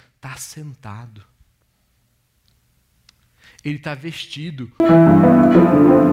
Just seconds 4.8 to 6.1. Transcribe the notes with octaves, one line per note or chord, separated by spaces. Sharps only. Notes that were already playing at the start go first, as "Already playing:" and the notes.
Already playing: E4
E3
G2
B3
E4
F3
D3
C4